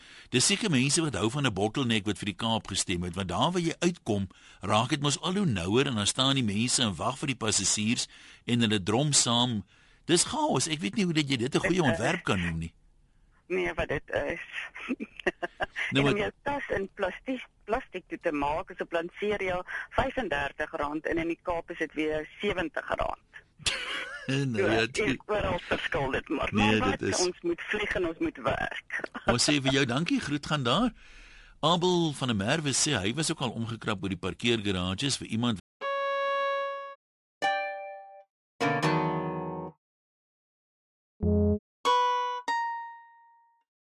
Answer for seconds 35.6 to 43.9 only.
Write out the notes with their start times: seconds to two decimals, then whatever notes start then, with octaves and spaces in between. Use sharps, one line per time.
35.81 C#5
37.42 D5 G5
38.61 B2 D3 A#3 C#4
38.82 E2 D#3 F#3 A5
41.23 F2 G#3
41.85 B4 C#6
42.48 A#5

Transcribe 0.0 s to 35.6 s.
Dis seker mense wat hou van 'n bottelnek wat vir die Kaap gestem het, want daar waar jy uitkom, raak dit mos al hoe nouer en dan staan die mense en wag vir die passasiers en hulle drom saam. Dis chaos. Ek weet nie hoe dat jy dit 'n goeie ontwerp kan noem nie. Nee, wat dit is. Nou, om maar- jou tas in plastiek plastiek toe te maak is op Lanceria R35 en in die Kaap is dit weer R70. En Ja, ja, dit oral verskil dit maar. Nee, maar dit wat, is- ons moet vlieg en ons moet werk. Ons sê vir jou dankie, groet gaan daar. Abel van der Merwe sê hy was ook al omgekrap oor die parkeergarages vir iemand